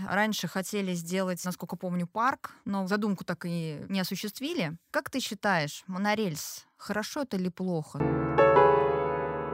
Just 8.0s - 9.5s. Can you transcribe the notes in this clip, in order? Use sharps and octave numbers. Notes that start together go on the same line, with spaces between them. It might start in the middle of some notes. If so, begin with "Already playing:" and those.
Already playing: D#2 C#3 E3 A4
A4 C#5
G#4 B4